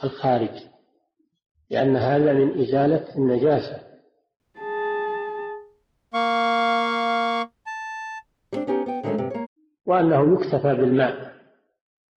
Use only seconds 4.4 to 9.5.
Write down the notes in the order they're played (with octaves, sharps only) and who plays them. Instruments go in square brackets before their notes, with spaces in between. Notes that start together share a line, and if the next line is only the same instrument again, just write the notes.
[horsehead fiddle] G#4 A5
[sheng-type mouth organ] A#3 F5 C#6
A5
[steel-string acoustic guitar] G3 C4 D4
B3 C#4 D#4 G4
B3 G5
D3 D#3 F#3 G#3 A3 C#4
G2 C3
A#3 C#5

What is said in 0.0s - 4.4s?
الخارج. لأن هذا من إزالة النجاسة.